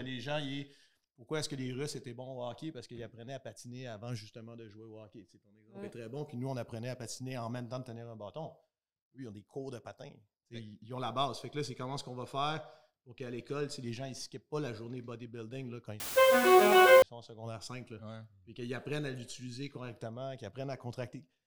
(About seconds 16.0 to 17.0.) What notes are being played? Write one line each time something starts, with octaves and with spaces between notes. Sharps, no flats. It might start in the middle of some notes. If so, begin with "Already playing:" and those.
C5
B3
F#4
G#3
F#4
C5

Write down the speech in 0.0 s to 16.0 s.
que les gens y aient- Pourquoi est-ce que les Russes étaient bons au hockey? Parce qu'ils apprenaient à patiner avant justement de jouer au hockey. Tu sais, ton exemple Ouais. est très bon. Puis nous, on apprenait à patiner en même temps de tenir un bâton. Eux, ils ont des cours de patin. Ils, ils ont la base. Fait que là, c'est comment ce qu'on va faire pour qu'à l'école, si les gens ne skippent pas la journée bodybuilding là, quand ils